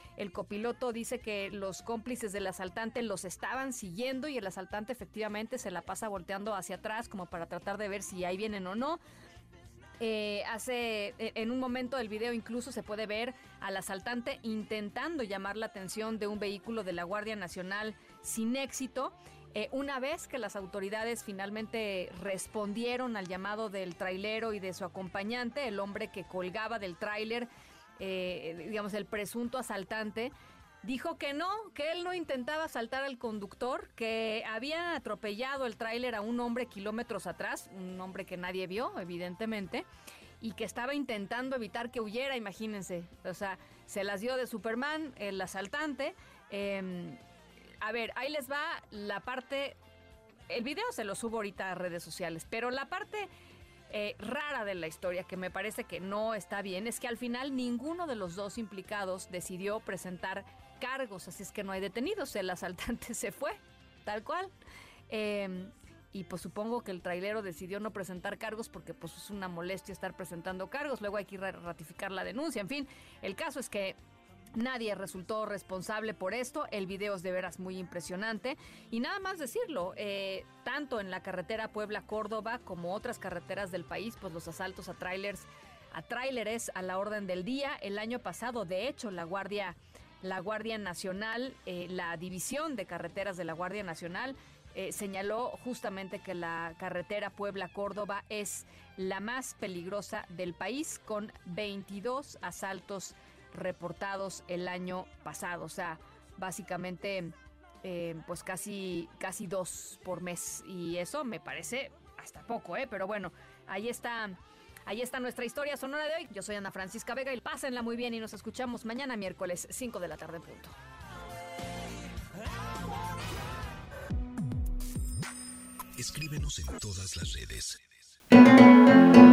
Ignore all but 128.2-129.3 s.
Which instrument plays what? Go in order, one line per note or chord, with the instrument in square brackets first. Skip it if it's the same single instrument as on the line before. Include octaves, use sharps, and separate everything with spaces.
[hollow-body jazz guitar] B3 [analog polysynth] C#4
[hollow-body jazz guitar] C4
[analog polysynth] A3 [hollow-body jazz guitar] B3
[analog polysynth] F3 [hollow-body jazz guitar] C4
[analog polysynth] A#2 [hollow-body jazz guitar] B3